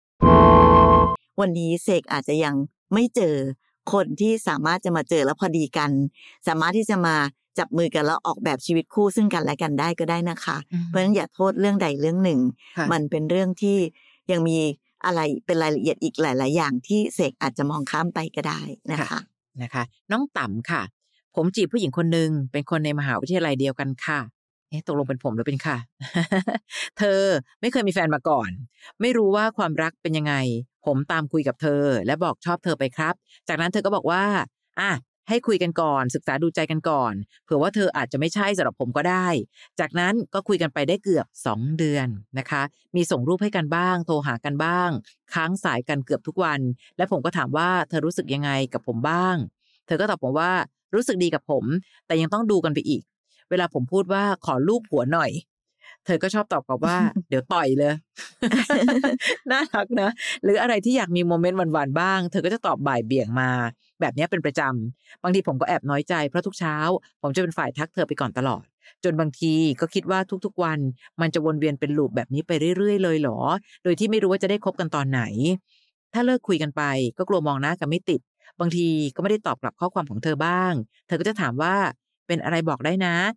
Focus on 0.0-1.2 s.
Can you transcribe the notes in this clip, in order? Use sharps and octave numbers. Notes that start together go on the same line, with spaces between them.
A#1 E2 E3 A3 C6